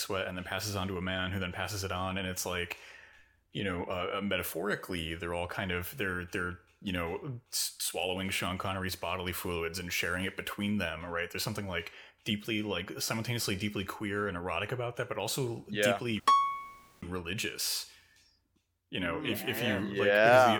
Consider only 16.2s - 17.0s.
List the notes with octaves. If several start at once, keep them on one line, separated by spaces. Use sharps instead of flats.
C#6